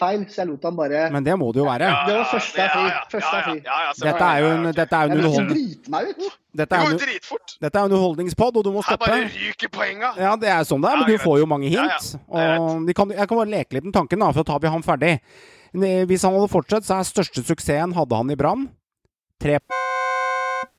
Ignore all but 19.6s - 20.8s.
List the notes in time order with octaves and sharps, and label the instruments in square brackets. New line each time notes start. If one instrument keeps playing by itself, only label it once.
[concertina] C5 F#5